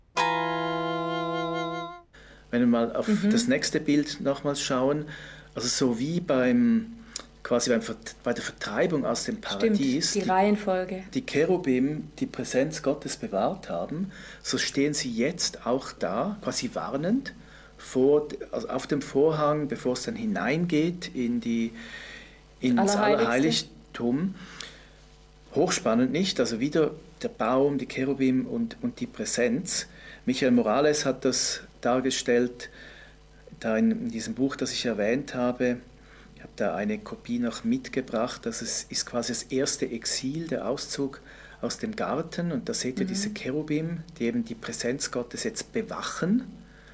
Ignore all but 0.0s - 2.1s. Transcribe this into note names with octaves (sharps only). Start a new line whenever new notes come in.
E3 F4 B4 G#5 A#5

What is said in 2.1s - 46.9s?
Wenn wir mal auf mhm. das nächste Bild nochmals schauen, also so wie beim quasi bei der Vertreibung aus dem Paradies Stimmt, die, Reihenfolge. Die Cherubim die Präsenz Gottes bewahrt haben, so stehen sie jetzt auch da, quasi warnend, vor, also auf dem Vorhang, bevor es dann hineingeht in die, ins. Allerheiligtum. Hochspannend nicht, also wieder der Baum, die Cherubim und, und die Präsenz. Michael Morales hat das dargestellt, da in, in diesem Buch, das ich erwähnt habe, habe da eine Kopie noch mitgebracht. Das ist, ist quasi das erste Exil, der Auszug aus dem Garten. Und da seht ihr mhm. diese Cherubim, die eben die Präsenz Gottes jetzt bewachen.